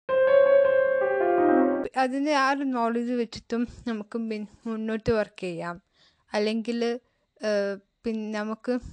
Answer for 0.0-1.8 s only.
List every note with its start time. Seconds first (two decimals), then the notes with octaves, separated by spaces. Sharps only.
0.09 C5
0.27 C#5
0.46 C#5
0.64 C5
1.01 G4
1.20 F4
1.38 D#4
1.48 C4
1.57 C#4